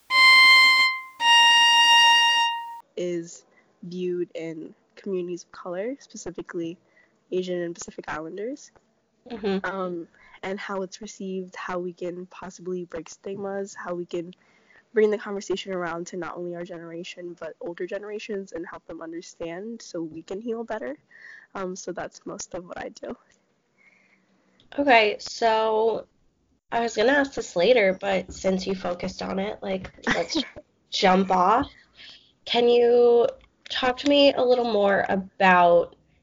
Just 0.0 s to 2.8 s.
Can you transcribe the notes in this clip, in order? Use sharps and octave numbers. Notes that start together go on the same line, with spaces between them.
C6
A#5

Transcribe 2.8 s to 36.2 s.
is viewed in communities of color, specifically Asian and Pacific Islanders, Mm-hmm. um, and how it's received, how we can possibly break stigmas, how we can bring the conversation around to not only our generation but older generations and help them understand so we can heal better. Um, so that's most of what I do. Okay, so I was gonna ask this later, but since you focused on it, like let's jump off. Can you talk to me a little more about